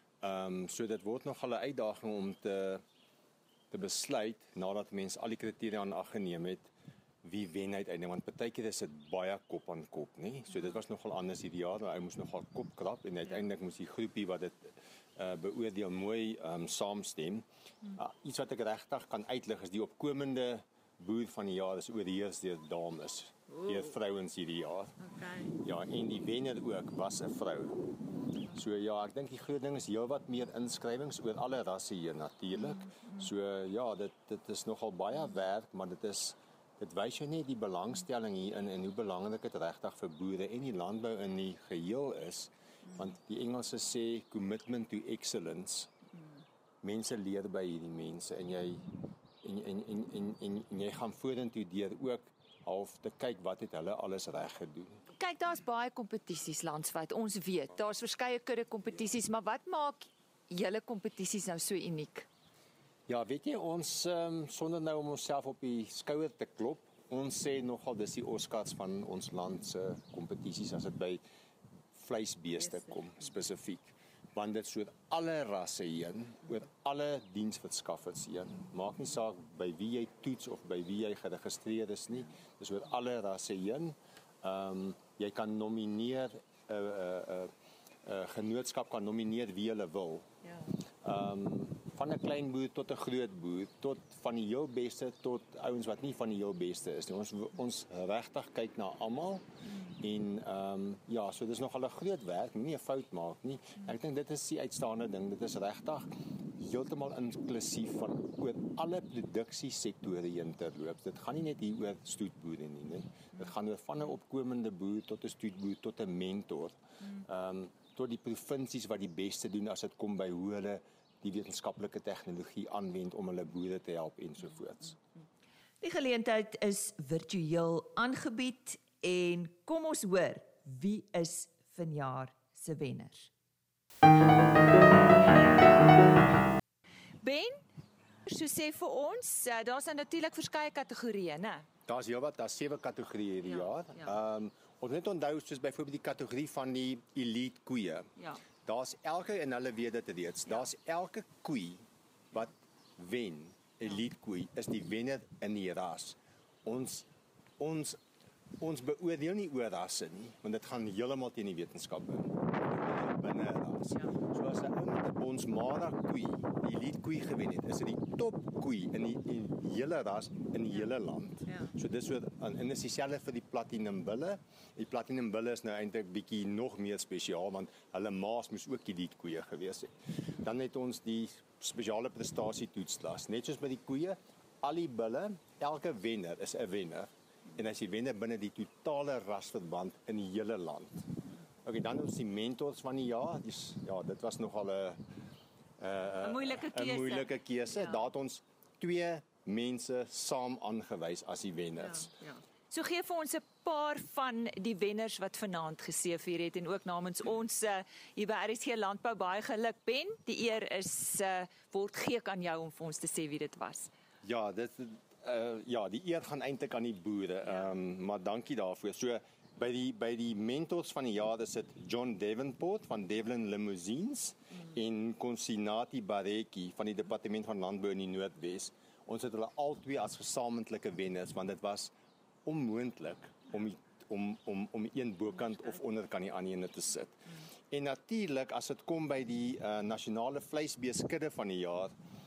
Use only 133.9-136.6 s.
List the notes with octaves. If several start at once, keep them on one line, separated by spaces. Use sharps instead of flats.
D#3 G5
A1
F#5
A1
D#3 D#5
E5
F#3
D#5
G2
F#3 E5
D#2
D#5
D#2
F#5
F#3 E5
D#3
F#5
F#3
C2
C2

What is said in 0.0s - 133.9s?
Ehm um, so dit word nog 'n uitdaging om te te besluit nadat mense al die kriteria aan ag geneem het wie wen uiteindelik want partykeer is dit baie kop aan kop nê so dit was nogal anders hierdie jaar hy moes nogal kop krap en uiteindelik moes die groepie wat dit uh, beoordeel mooi um, saamstem. Uh, iets wat ek regtig kan uitlig is die opkomende boer van die jaar is oorheers deur dames deur vrouens hierdie jaar. Okay. ja en die wenner ook was 'n vrou. So ja, ek dink die groot ding is heelwat meer inskrywings oor alle rasse hier natuurlik. So ja, dit dit is nogal baie werk, maar dit is dit wys jou net die belangstelling hierin en hoe belangrik dit regtig vir boere en die landbou in die geheel is want die Engelse sê commitment to excellence mense leer by hierdie mense en jy en en en en, en, en jy gaan vorentoe deur ook half te kyk wat het hulle alles reg gedoen. Kyk, daar's baie kompetisies landwyd. Ons weet, daar's verskeie kudde kompetisies, maar wat maak julle kompetisies nou so uniek? Ja, weet jy ons um, sonder nou om onsself op die skouer te klop, ons sê nogal dis die Oscars van ons land se kompetisies as dit by vleisbeeste kom spesifiek. Want dit soort alle rasse heen oor alle diensverskaffers heen. Maak nie saak by wie jy toets of by wie jy geregistreer is nie dis oor alle rasse heen. Ehm um, jy kan nomineer 'n uh, 'n uh, 'n uh, uh, genootskap kan nomineer wie hulle wil. Ja. Ehm um, van 'n klein boer tot 'n groot boer tot van die heel beste tot ouens wat nie van die heel beste is nie. Ons ons regtig kyk na almal en ehm um, ja, so dis nog al 'n groot werk, nie 'n fout maak nie. Ek dink dit is die uitstaande ding. Dit is regtig heeltemal inklusief van oor alle produksiesektore heen terloops. Dit gaan nie net hier oor stoetboere nie, nee. Dit gaan oor van 'n opkomende boer tot 'n stoetboer tot 'n mentor. Ehm um, tot die provinsies wat die beste doen as dit kom by hoe hulle die wetenskaplike tegnologie aanwend om hulle boere te help ensovoorts. Die geleentheid is virtueel aangebied en kom ons hoor wie is vanjaar se wenners.